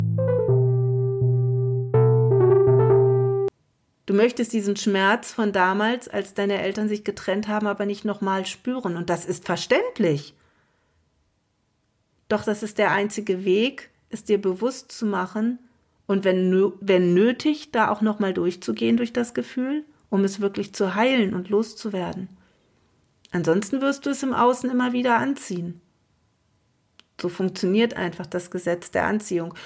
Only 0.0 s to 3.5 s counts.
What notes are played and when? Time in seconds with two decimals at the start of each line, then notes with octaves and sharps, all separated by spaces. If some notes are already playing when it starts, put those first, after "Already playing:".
Already playing: A2 E3
0.18 C5
0.28 B4
0.38 A4
0.48 B2 G4
1.21 B2
1.94 B2 A4
2.31 G4
2.40 F#4
2.50 G4
2.67 B2 G4
2.79 A4
2.90 G4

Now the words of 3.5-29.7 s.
Du möchtest diesen Schmerz von damals, als deine Eltern sich getrennt haben, aber nicht nochmal spüren und das ist verständlich. Doch das ist der einzige Weg, es dir bewusst zu machen und wenn, wenn nötig, da auch nochmal durchzugehen durch das Gefühl, um es wirklich zu heilen und loszuwerden. Ansonsten wirst du es im Außen immer wieder anziehen. So funktioniert einfach das Gesetz der Anziehung.